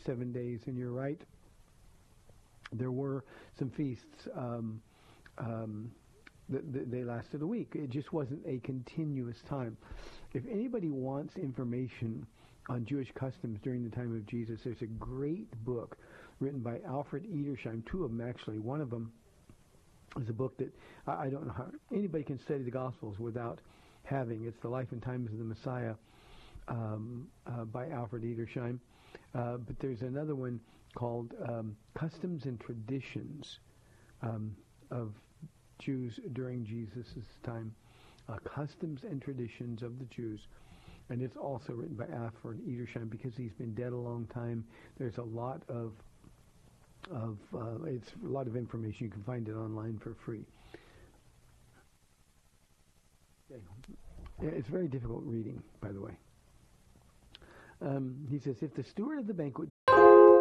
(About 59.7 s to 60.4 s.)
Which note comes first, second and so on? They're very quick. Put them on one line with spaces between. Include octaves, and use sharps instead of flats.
C5 G#4 F4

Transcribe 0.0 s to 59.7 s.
seven days, and you're right. There were some feasts. Um, um, th- th- they lasted a week. It just wasn't a continuous time. If anybody wants information on Jewish customs during the time of Jesus, there's a great book written by Alfred Edersheim, two of them actually. One of them is a book that I don't know how anybody can study the Gospels without having. It's The Life and Times of the Messiah um, uh, by Alfred Edersheim. Uh, but there's another one called um, Customs and Traditions um, of Jews during Jesus' time. Uh, Customs and Traditions of the Jews. And it's also written by Alfred Edersheim because he's been dead a long time. There's a lot of of uh, it's a lot of information. You can find it online for free. It's very difficult reading, by the way. Um, he says, if the steward of the banquet